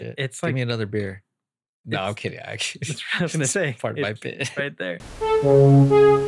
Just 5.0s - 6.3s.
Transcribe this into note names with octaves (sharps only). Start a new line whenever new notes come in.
A4
C#3
G#4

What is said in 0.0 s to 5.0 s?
shit. It's Give like me another beer. No, I'm kidding. I, I was gonna say. part of my bit. right there.